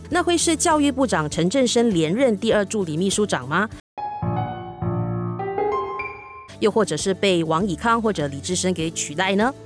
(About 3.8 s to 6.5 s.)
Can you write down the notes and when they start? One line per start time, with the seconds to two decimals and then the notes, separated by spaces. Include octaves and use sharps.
3.98 G#5
4.22 A#1
4.36 F#5
4.81 A#1
5.39 G4
5.58 G#4
5.72 C6
5.99 D7